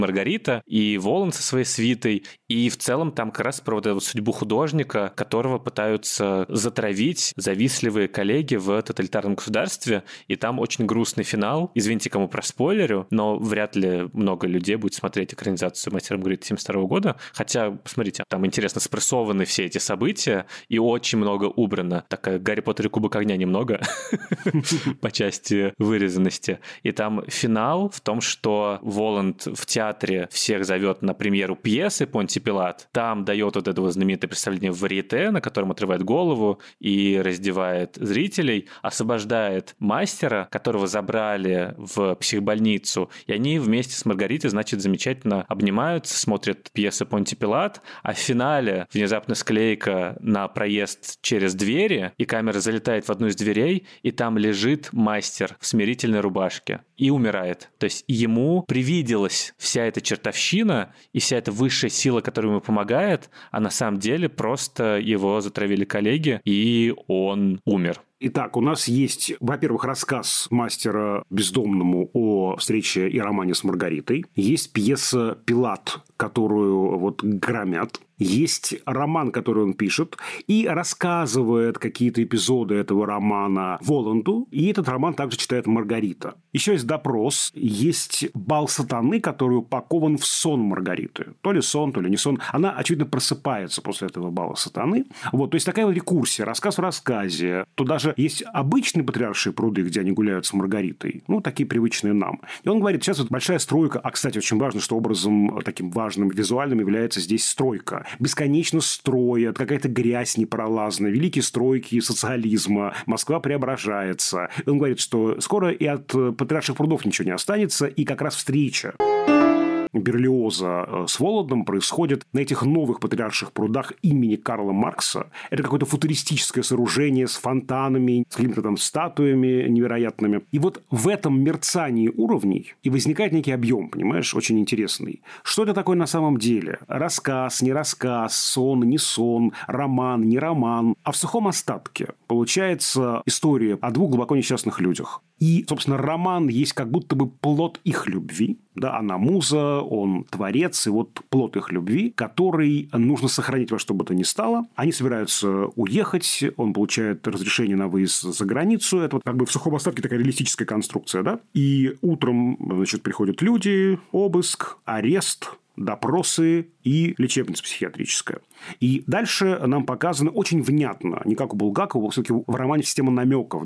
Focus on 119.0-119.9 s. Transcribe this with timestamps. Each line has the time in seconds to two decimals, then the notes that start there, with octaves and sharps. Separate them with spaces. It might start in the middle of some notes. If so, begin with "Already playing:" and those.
Already playing: F3 G#4
119.27 D4
119.41 E4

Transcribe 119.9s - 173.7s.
Берлиоза э, с Володом происходит на этих новых патриарших прудах имени Карла Маркса. Это какое-то футуристическое сооружение с фонтанами, с какими-то там статуями невероятными. И вот в этом мерцании уровней и возникает некий объем, понимаешь, очень интересный. Что это такое на самом деле? Рассказ, не рассказ, сон, не сон, роман, не роман. А в сухом остатке получается история о двух глубоко несчастных людях. И, собственно, роман есть как будто бы плод их любви. Да, она муза, он творец, и вот плод их любви, который нужно сохранить во что бы то ни стало. Они собираются уехать, он получает разрешение на выезд за границу. Это вот как бы в сухом остатке такая реалистическая конструкция, да? И утром, значит, приходят люди, обыск, арест, допросы и лечебница психиатрическая. И дальше нам показано очень внятно, не как у Булгакова, все-таки в романе система намеков,